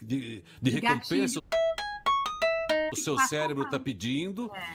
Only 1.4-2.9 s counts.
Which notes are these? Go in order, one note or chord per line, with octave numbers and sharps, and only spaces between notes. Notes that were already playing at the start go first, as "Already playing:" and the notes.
E5
G#5
C#6
D#6
E5
D#4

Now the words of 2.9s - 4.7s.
o seu cérebro está pedindo,